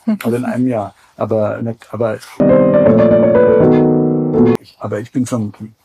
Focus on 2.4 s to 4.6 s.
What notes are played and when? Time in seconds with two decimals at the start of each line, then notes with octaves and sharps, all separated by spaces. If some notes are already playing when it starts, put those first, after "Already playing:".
Already playing: C3 D#3 G3 B3 D5 D#5
2.49 C5
2.74 D5
2.85 A#2 F3 A3 C#5
2.99 D5
3.11 D5
3.23 C#5
3.35 B4
3.48 A4
3.60 D#3 F#3 B3
4.34 A#2 F#3 B3 A4